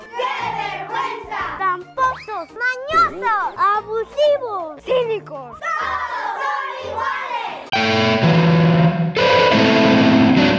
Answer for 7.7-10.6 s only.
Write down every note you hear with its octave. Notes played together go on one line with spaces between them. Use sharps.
A3 G5
E3 F#3
A4 B4 C5 D5
G#3 A3 C4 E4 A4 E5
F#3 D4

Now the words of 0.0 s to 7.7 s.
¡Qué vergüenza! Tramposos, mañosos, abusivos, cínicos. ¡Todos son iguales!